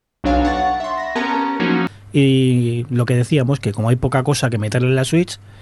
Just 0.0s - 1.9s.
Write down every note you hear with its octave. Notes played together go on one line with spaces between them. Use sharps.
B1 F#3 D4 C#5 F5 G#5
F#5 C#6 A6
E5 C6
B5 A#6
B3 C#4 G4 A#4 A5 A#5
F3 F#3 A#3 C#4 D#4 F#4